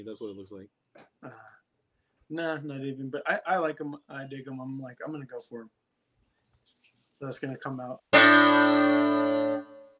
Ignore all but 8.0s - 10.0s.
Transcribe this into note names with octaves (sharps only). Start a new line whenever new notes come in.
A2 D4